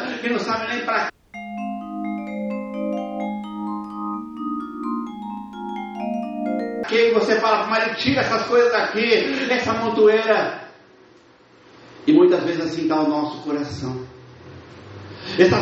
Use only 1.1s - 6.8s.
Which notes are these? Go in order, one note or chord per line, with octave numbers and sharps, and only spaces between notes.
G#3 F5
C4 F5
D#4
G#3
D5
G#3 C5
C4 C5
D#4 D5
F5
G#3 G5
G#3 G#5
D#4 A#5
G#3 C6
D#6
D#4 D6
A#3
D4 D#6
F4 D6
A#3 C6
G#3 G#5
A#5
C4
A#5
F4 G#5
G#5
G#3 G5
F5
A#3 D#5
F5
D4 D#5
F4 C5
A#4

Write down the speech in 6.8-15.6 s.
quê. E você fala, mas tira essas coisas daqui, essa montoeira. E muitas vezes assim está o nosso coração. Está